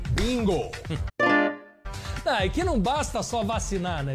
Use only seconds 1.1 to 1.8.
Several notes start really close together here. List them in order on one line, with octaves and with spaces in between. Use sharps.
D5 F4 D4 G#3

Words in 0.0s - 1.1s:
Bingo!